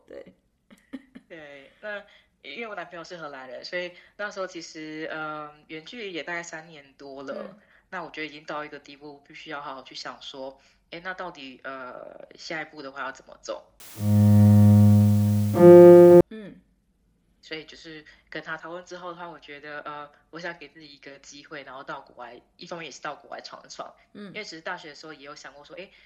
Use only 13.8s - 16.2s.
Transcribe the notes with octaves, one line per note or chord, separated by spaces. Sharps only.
G#2
F3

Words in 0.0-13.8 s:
对，对。那因为我男朋友是荷兰人，所以那时候其实呃，远距离也大概三年多了。嗯、那我觉得已经到一个地步，必须要好好去想说，哎，那到底呃下一步的话要怎么走？